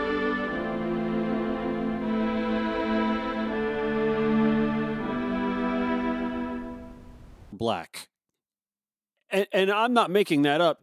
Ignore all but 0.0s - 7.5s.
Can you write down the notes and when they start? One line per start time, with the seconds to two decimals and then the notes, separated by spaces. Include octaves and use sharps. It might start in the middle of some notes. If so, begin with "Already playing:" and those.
Already playing: G3 B3 D4 A4 D5
0.50 E3 A3 C4 F4
2.00 A3 C4 E4 B4
3.50 D3 A3 D4
5.01 G3 B3 E4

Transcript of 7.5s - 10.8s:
black. And, and I'm not making that up.